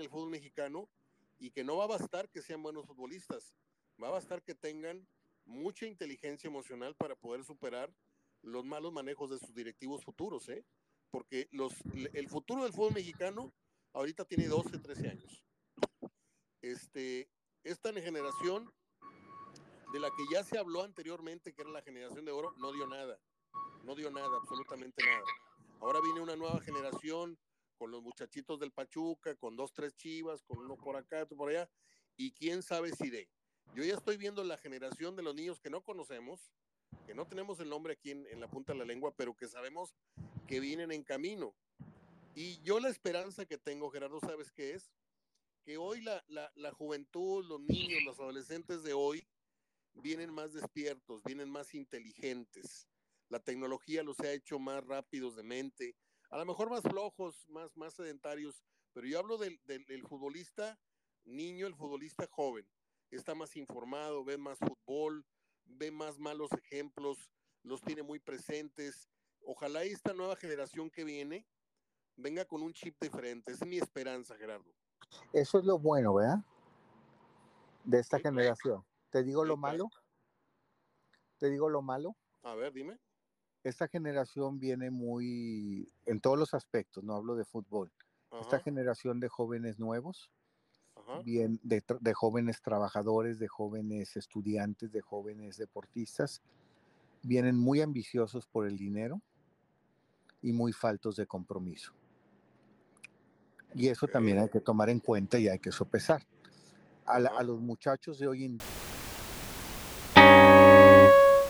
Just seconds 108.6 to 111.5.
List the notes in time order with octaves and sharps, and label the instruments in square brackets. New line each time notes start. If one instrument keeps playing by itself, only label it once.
[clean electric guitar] G2 C#4 D#4 [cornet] C#5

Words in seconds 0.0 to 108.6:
el fútbol mexicano y que no va a bastar que sean buenos futbolistas, va a bastar que tengan mucha inteligencia emocional para poder superar los malos manejos de sus directivos futuros, ¿eh? porque los, el futuro del fútbol mexicano ahorita tiene 12, 13 años. Este, esta generación de la que ya se habló anteriormente, que era la generación de oro, no dio nada. No dio nada, absolutamente nada. Ahora viene una nueva generación con los muchachitos del Pachuca, con dos, tres chivas, con uno por acá, otro por allá, y quién sabe si de. Yo ya estoy viendo la generación de los niños que no conocemos, que no tenemos el nombre aquí en, en la punta de la lengua, pero que sabemos que vienen en camino. Y yo la esperanza que tengo, Gerardo, ¿sabes qué es? Que hoy la, la, juventud, los niños, los adolescentes de hoy vienen más despiertos, vienen más inteligentes. La tecnología los ha hecho más rápidos de mente, a lo mejor más flojos, más, más sedentarios, pero yo hablo del, del, del futbolista niño, el futbolista joven. Está más informado, ve más fútbol, ve más malos ejemplos, los tiene muy presentes. Ojalá esta nueva generación que viene venga con un chip diferente. es mi esperanza, Gerardo. Eso es lo bueno, ¿verdad? De esta generación. ¿Te digo lo malo? ¿Te digo lo malo? A ver, dime. Esta generación viene muy, en todos los aspectos, no hablo de fútbol. Esta generación de jóvenes nuevos, bien, de, de jóvenes trabajadores, de jóvenes estudiantes, de jóvenes deportistas, vienen muy ambiciosos por el dinero y muy faltos de compromiso. Y eso también hay que tomar en cuenta y hay que sopesar. A, los muchachos de hoy en